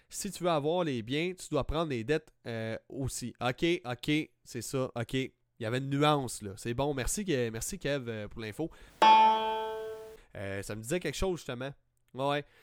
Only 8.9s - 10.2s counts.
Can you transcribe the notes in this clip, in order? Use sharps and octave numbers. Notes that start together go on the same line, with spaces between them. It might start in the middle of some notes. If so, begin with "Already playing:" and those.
A3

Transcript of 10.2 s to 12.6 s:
Euh, ça me disait quelque chose justement. Ouais,